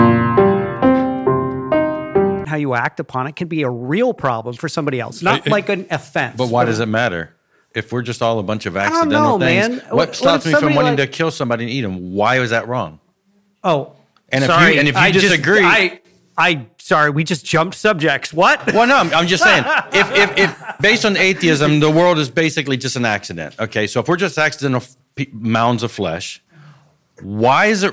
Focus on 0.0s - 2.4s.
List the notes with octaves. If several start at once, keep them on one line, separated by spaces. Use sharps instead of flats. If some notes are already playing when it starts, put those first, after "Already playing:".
Already playing: A#2
G3
C4
C3
D#4
G3